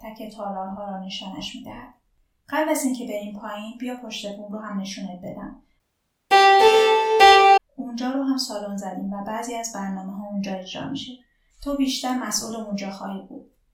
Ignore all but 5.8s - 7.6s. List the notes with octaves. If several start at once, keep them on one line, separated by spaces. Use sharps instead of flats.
G4
A4
G4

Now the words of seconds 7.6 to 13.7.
اونجا رو هم سالن زدیم و بعضی از برنامه ها اونجا اجرا میشه. تو بیشتر مسئول اونجا خواهی بود.